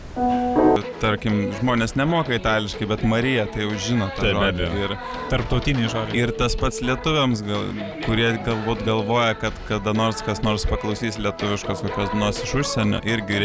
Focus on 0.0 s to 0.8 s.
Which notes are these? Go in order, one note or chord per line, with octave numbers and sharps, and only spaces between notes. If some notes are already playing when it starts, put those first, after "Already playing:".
B3
D#4 F#4 A4 C5